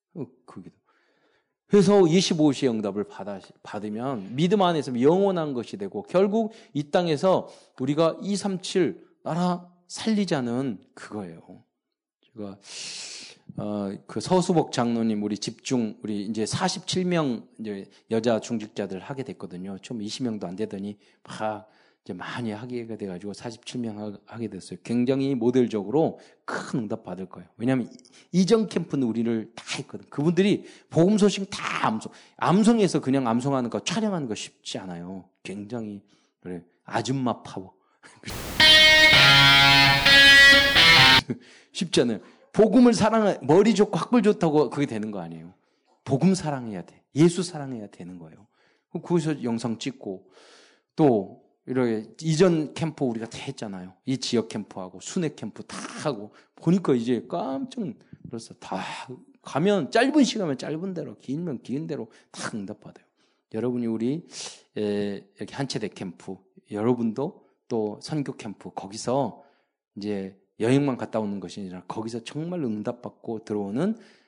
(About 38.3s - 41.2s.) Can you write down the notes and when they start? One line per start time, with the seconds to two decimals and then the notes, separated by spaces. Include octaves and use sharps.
38.60 D#4
39.14 C#3
40.06 C#4
40.76 E3
40.96 C3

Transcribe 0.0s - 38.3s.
그기도. 그래서 25시의 응답을 받아, 받으면 믿음 안에서 영원한 것이 되고 결국 이 땅에서 우리가 237 나라 살리자는 그거예요. 제가 어, 그 서수복 장로님 우리 집중 우리 이제 47명 이제 여자 중직자들 하게 됐거든요. 처음 20명도 안 되더니 막 이제 많이 하게 돼가지고 47명 하게 됐어요. 굉장히 모델적으로 큰 응답 받을 거예요. 왜냐하면 이전 캠프는 우리를 다 했거든. 그분들이 복음 소식 다 암송, 암송에서 그냥 암송하는 거 촬영하는 거 쉽지 않아요. 굉장히 그래 아줌마 파워